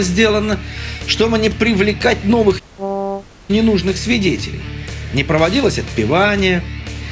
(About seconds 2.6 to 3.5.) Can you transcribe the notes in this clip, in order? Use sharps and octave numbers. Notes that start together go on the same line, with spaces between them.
G3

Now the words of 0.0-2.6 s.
сделано, чтобы не привлекать новых